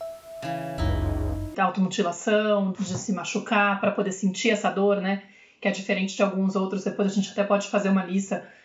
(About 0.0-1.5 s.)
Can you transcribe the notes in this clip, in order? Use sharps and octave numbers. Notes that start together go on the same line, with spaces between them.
E5
C#3 E3
G1 C#2 F#2 D#4 E4